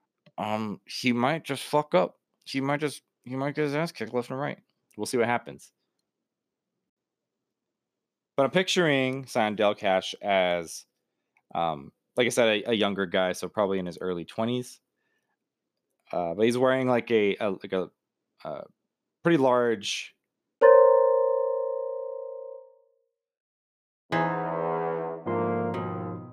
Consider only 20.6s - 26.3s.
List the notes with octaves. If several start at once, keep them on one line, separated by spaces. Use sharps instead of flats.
A#4 C5 C#5 A#5 C6 A6
E2 E3 D#4 C5
D2 G#2 F3 A#3 C6
D#2 B2